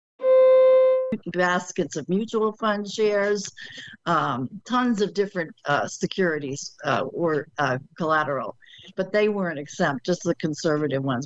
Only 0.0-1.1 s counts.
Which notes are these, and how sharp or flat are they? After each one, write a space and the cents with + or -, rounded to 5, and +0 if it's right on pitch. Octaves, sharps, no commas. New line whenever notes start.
C5 -15